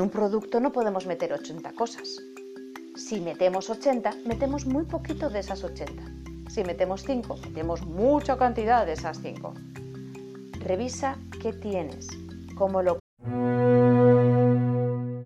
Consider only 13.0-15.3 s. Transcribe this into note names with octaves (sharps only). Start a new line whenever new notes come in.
B2 B3